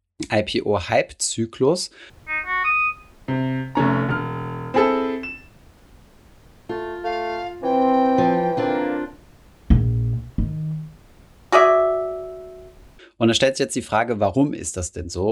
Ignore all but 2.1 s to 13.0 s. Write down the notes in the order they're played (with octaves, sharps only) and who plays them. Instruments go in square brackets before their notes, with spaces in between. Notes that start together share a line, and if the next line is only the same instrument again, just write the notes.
[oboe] D#4
F#4
D#6
[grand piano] C3
F1 A3 C#4 A#5
E1 F6
C4 E4 G#4 A4
E7
[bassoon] A3 [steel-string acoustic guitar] F4
[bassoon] A3 [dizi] F5
[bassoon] E3 [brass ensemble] C4 [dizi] G5
[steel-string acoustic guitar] F3
[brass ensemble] D3 A#3 [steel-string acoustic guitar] C4 D4 F4
[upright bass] A#1
D#3
[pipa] F#4 G#4 D5 E5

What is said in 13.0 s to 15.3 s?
Und da stellt sich jetzt die Frage, warum ist das denn so?